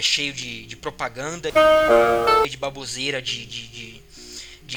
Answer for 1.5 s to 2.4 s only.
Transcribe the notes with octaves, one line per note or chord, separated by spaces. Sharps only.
D#4
A#2
A4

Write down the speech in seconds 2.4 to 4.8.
e de baboseira de, de, de, de